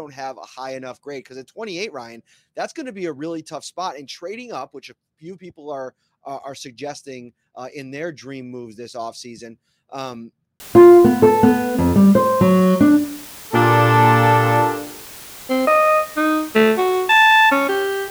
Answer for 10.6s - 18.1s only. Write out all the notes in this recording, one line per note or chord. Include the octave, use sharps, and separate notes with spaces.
F4
B3
A4
B3
F2
G3
C5
F#3
D4
A#2 D4 G4 A4
C4
D#5
D#4
A3
F#4
A5
C#4
G4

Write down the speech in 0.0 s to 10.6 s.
don't have a high enough grade. Because at 28, Ryan, that's going to be a really tough spot. And trading up, which a few people are are suggesting uh, in their dream moves this offseason, um,